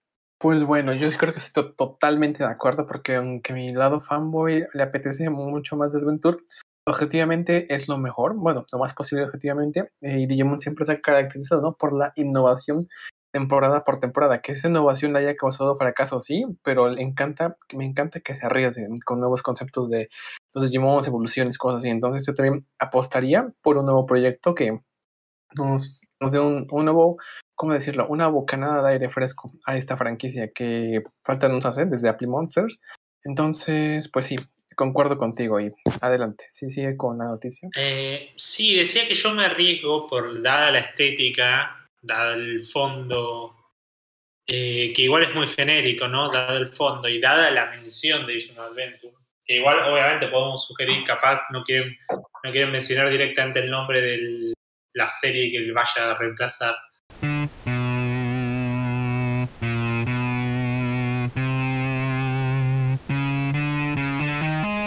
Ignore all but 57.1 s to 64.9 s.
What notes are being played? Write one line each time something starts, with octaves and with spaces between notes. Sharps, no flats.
D3
B2
A#2
B2
C3
C#3
D3
C#3
D3
D#3
G#3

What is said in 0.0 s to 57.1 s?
pues bueno, yo creo que estoy to- totalmente de acuerdo porque aunque mi lado fanboy le apetece mucho más de Adventure, objetivamente es lo mejor, bueno, lo más posible objetivamente. y Digimon siempre se ha caracterizado ¿no? por la innovación temporada por temporada. Que esa innovación le haya causado fracaso, sí, pero le encanta, me encanta que se arriesguen con nuevos conceptos de los Digimon, evoluciones, cosas así. Entonces yo también apostaría por un nuevo proyecto que nos, nos dé un, un nuevo, ¿cómo decirlo? Una bocanada de aire fresco a esta franquicia que falta nos hacer desde Apple Monsters. Entonces, pues sí, concuerdo contigo y adelante. Sí, sigue con la noticia. Eh, sí, decía que yo me arriesgo por dada la estética, dada el fondo, eh, que igual es muy genérico, ¿no? Dada el fondo y dada la mención de Digimon Adventure, que igual obviamente podemos sugerir, capaz no quieren, no quieren mencionar directamente el nombre de la serie que vaya a reemplazar,